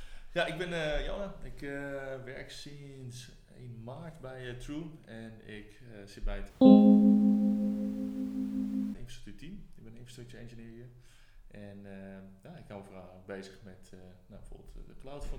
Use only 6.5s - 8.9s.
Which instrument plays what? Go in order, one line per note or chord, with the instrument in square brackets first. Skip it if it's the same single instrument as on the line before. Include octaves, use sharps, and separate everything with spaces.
[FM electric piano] G#3 C4